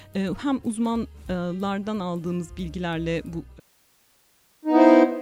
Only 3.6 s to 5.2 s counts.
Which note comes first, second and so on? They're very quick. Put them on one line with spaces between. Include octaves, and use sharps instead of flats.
D#4 B3 E4 C5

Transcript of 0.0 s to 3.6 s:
Hem uzmanlardan aldığımız bilgilerle bu